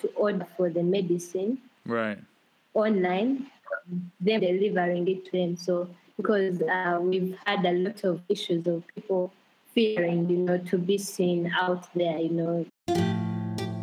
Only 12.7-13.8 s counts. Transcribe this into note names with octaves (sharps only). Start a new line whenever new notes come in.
F4
A2 F3 G4
G4